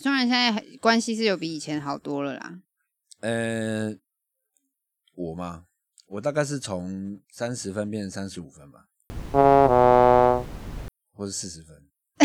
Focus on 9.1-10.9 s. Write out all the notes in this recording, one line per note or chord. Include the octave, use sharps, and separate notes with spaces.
C#3
B2